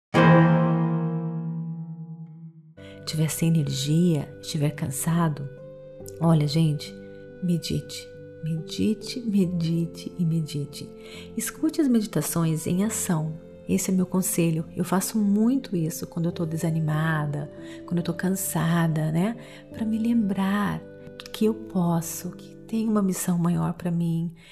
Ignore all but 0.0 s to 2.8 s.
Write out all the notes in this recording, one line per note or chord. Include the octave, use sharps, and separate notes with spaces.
D#3 E3 A#3 A#4 C5